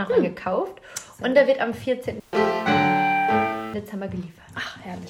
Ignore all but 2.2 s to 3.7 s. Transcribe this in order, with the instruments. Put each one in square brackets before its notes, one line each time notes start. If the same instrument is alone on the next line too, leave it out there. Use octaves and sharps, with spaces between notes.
[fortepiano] F3 A3 G4
[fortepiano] D3 F#3 F#5 [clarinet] G5
[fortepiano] A2 A3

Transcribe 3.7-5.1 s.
Dezember geliefert. Ach, herrlich.